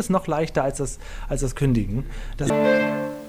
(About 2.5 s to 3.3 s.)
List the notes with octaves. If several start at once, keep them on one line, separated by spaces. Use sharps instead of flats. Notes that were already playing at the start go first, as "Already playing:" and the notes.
Already playing: D3 A3 D4
C5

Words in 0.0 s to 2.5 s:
ist noch leichter als das, als das Kündigen. Das